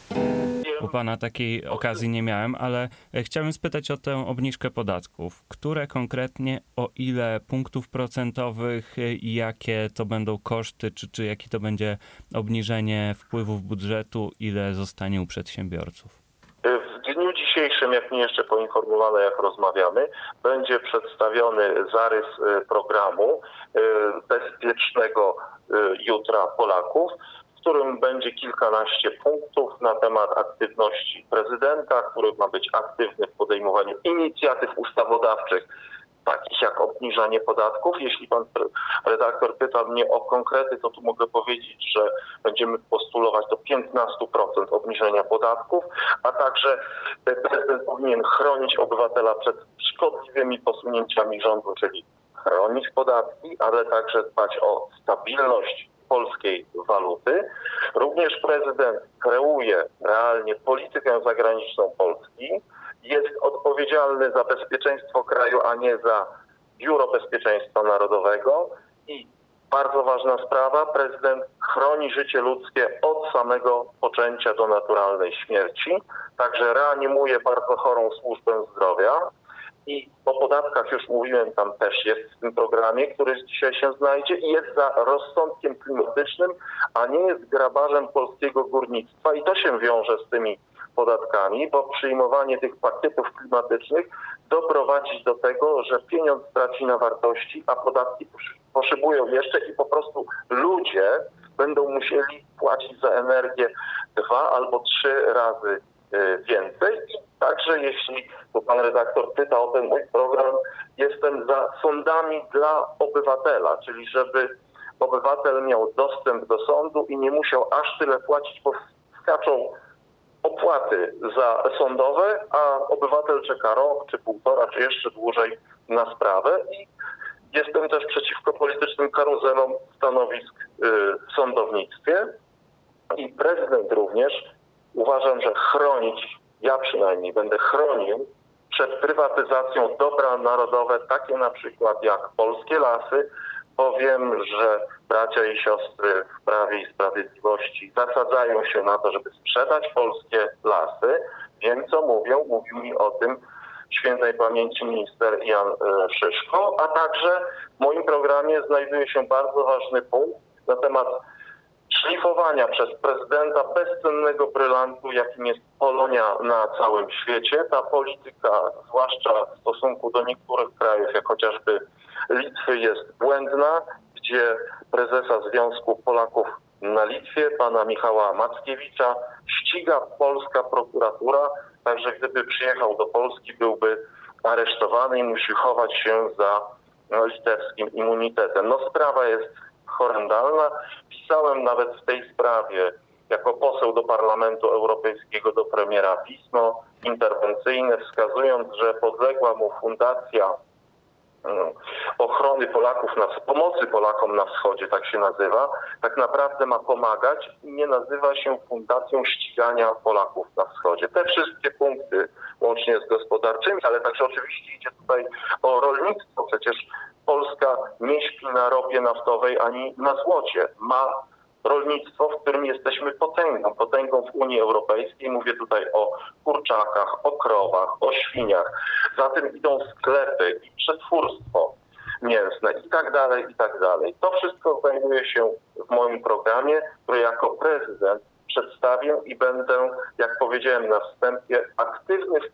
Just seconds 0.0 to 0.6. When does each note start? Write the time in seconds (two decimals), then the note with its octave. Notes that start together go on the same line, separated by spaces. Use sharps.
0.11 A#3
0.14 F2 C3 D#3 G#3 B3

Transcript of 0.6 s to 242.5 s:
U Pana takiej okazji nie miałem, ale e, chciałbym spytać o tę obniżkę podatków. Które konkretnie, o ile punktów procentowych e, i jakie to będą koszty, czy, czy jakie to będzie obniżenie wpływów budżetu, ile zostanie u przedsiębiorców? W dniu dzisiejszym, jak mnie jeszcze poinformowano, jak rozmawiamy, będzie przedstawiony zarys e, programu bezpiecznego jutra Polaków którym będzie kilkanaście punktów na temat aktywności prezydenta, który ma być aktywny w podejmowaniu inicjatyw ustawodawczych, takich jak obniżanie podatków. Jeśli pan redaktor pyta mnie o konkrety, to tu mogę powiedzieć, że będziemy postulować do 15% obniżenia podatków, a także prezydent powinien chronić obywatela przed szkodliwymi posunięciami rządu, czyli chronić podatki, ale także dbać o stabilność polskiej waluty. Również prezydent kreuje realnie politykę zagraniczną Polski. Jest odpowiedzialny za bezpieczeństwo kraju, a nie za Biuro Bezpieczeństwa Narodowego. I bardzo ważna sprawa, prezydent chroni życie ludzkie od samego poczęcia do naturalnej śmierci. Także reanimuje bardzo chorą służbę zdrowia. I o podatkach już mówiłem, tam też jest w tym programie, który dzisiaj się znajdzie i jest za rozsądkiem klimatycznym, a nie jest grabarzem polskiego górnictwa. I to się wiąże z tymi podatkami, bo przyjmowanie tych pakietów klimatycznych doprowadzi do tego, że pieniądz traci na wartości, a podatki poszybują jeszcze i po prostu ludzie będą musieli płacić za energię dwa albo trzy razy więcej. I Także jeśli, bo pan redaktor pyta o ten mój program, jestem za sądami dla obywatela, czyli żeby obywatel miał dostęp do sądu i nie musiał aż tyle płacić, bo skaczą opłaty za sądowe, a obywatel czeka rok, czy półtora, czy jeszcze dłużej na sprawę. I jestem też przeciwko politycznym karuzelom stanowisk w sądownictwie. I prezydent również uważam, że chronić ja przynajmniej będę chronił przed prywatyzacją dobra narodowe, takie na przykład jak polskie lasy, bo wiem, że bracia i siostry w Prawie i Sprawiedliwości zasadzają się na to, żeby sprzedać polskie lasy. Wiem, co mówią. Mówił mi o tym świętej pamięci minister Jan e, Szyszko, a także w moim programie znajduje się bardzo ważny punkt na temat szlifowania przez prezydenta bezcennego brylantu, jakim jest Polonia na całym świecie. Ta polityka, zwłaszcza w stosunku do niektórych krajów, jak chociażby Litwy, jest błędna, gdzie prezesa Związku Polaków na Litwie, pana Michała Mackiewicza, ściga polska prokuratura, także gdyby przyjechał do Polski, byłby aresztowany i musi chować się za litewskim immunitetem. No sprawa jest horrendalna. Pisałem nawet w tej sprawie jako poseł do Parlamentu Europejskiego do premiera pismo interwencyjne, wskazując, że podległa mu fundacja mm, ochrony Polaków, na, pomocy Polakom na wschodzie, tak się nazywa, tak naprawdę ma pomagać i nie nazywa się Fundacją Ścigania Polaków na wschodzie. Te wszystkie punkty, łącznie z gospodarczymi, ale także oczywiście idzie tutaj o rolnictwo. Przecież Polska nie śpi na ropie naftowej ani na złocie. Ma rolnictwo, w którym jesteśmy potęgą, potęgą w Unii Europejskiej. Mówię tutaj o kurczakach, o krowach, o świniach. Za tym idą sklepy i przetwórstwo mięsne i tak dalej, i tak dalej. To wszystko znajduje się w moim programie, który jako prezydent przedstawię i będę, jak powiedziałem na wstępie, aktywny w